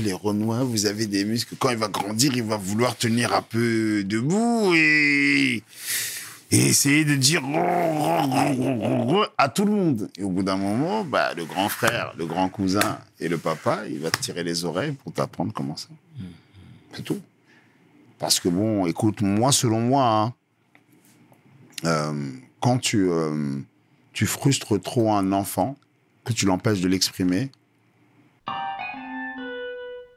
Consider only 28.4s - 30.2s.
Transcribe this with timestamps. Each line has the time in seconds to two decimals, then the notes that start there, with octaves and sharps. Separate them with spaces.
28.48 D5 G5 A#5 D6 D#6
28.79 F#5 G#5
28.94 C4 A5
29.38 B4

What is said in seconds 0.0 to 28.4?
les Renois, vous avez des muscles. Quand il va grandir, il va vouloir tenir un peu debout et, et essayer de dire à tout le monde. Et au bout d'un moment, bah, le grand frère, le grand cousin et le papa, il va te tirer les oreilles pour t'apprendre comment ça. C'est tout. Parce que bon, écoute, moi, selon moi, hein, euh, quand tu, euh, tu frustres trop un enfant, que tu l'empêches de l'exprimer,